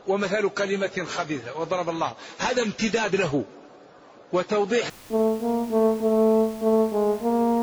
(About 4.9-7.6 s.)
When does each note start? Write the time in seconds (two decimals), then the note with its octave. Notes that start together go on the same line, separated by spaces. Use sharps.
5.11 A3
5.42 A#3
5.71 A3
6.01 A3
6.62 A3
6.92 G#3
7.22 A#3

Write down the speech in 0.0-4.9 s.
ومثل كلمة خبيثة وضرب الله. هذا امتداد له وتوضيح